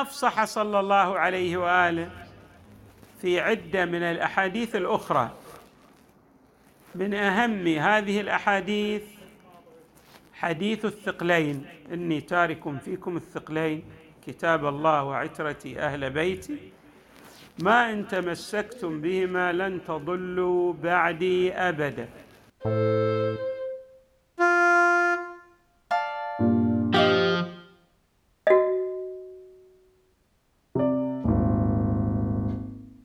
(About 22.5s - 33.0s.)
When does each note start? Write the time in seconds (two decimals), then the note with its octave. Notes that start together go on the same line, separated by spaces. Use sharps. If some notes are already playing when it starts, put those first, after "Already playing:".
22.65 A2 A4 C5
24.39 F4
25.91 D5 F5 A5
26.39 G2 A#2
26.94 F3 G4 D#5 F5 G5
28.47 F#4 D#5
30.75 C3 D5
31.24 D#1 G#1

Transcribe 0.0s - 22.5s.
أفصح صلى الله عليه وآله في عدة من الأحاديث الأخرى. من أهم هذه الأحاديث حديث الثقلين. إني تارك فيكم الثقلين كتاب الله وعترتي أهل بيتي. ما إن تمسكتم بهما لن تضلوا بعدي أبدا.